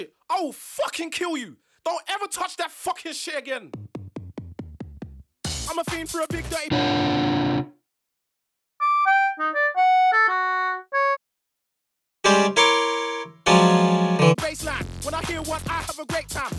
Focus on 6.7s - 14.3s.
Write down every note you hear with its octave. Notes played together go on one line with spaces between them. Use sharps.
C3 D4 F4 C#5 F#5
D6
G5
D#4
D5
F#5
A4
F#4
C#5
G3 G#3 C#4 G4 C5 D5
E4 A#4 C#5 C6 D6
F3 F#3 G#3 C#4 D4 F4
D3 E3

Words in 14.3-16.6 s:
bassline. When I hear one, I have a great time.